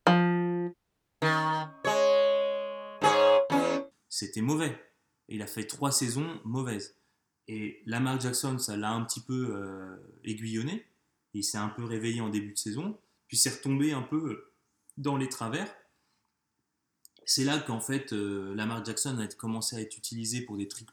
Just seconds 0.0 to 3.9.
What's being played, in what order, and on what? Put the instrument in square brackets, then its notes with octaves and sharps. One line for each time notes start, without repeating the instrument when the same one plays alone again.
[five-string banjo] F3
[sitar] D#3
G#3 C#5
G#2 G#4 C#5
E2 C#4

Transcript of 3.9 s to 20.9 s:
c'était mauvais. il a fait trois saisons mauvaises. Et Lamar Jackson, ça l'a un petit peu aiguillonné il s'est un peu réveillé en début de saison, puis s'est retombé un peu dans les travers. C'est là qu'en fait euh, Lamar Jackson a commencé à être utilisé pour des trick